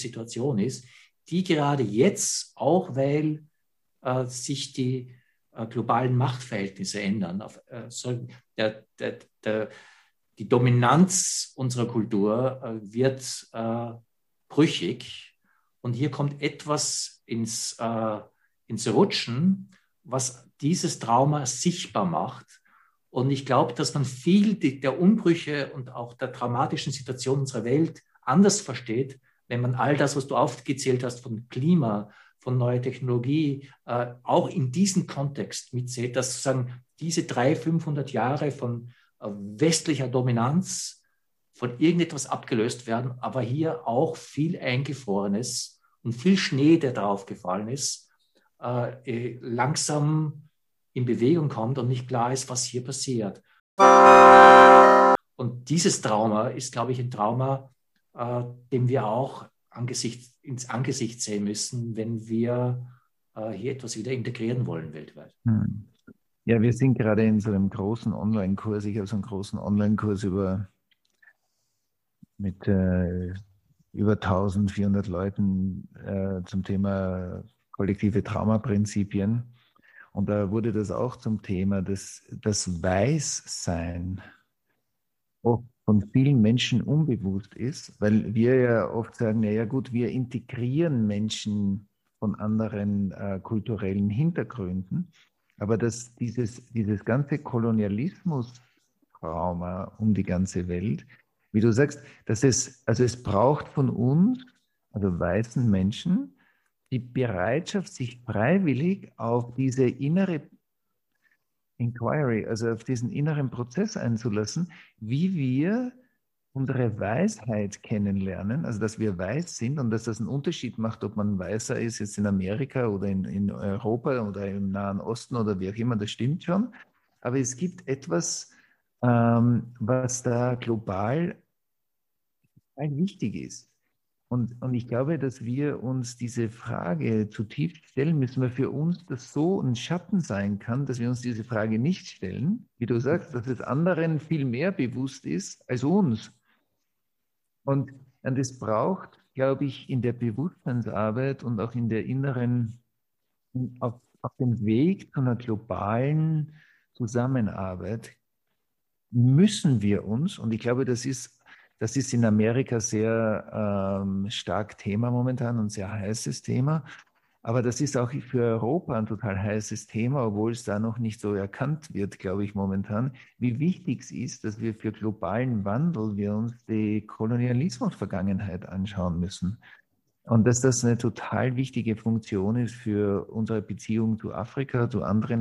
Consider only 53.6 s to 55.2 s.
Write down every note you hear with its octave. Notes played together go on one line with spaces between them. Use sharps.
G3 C4 F4 D6
D#6
G5
D#5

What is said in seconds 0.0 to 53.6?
Situation ist, die gerade jetzt, auch weil äh, sich die globalen Machtverhältnisse ändern. Auf, äh, so, der, der, der, die Dominanz unserer Kultur äh, wird äh, brüchig und hier kommt etwas ins, äh, ins Rutschen, was dieses Trauma sichtbar macht. Und ich glaube, dass man viel der Umbrüche und auch der traumatischen Situation unserer Welt anders versteht, wenn man all das, was du aufgezählt hast von Klima, von neuer Technologie äh, auch in diesen Kontext mitzählt, dass sozusagen diese drei, 500 Jahre von äh, westlicher Dominanz von irgendetwas abgelöst werden, aber hier auch viel Eingefrorenes und viel Schnee, der drauf gefallen ist, äh, äh langsam in Bewegung kommt und nicht klar ist, was hier passiert.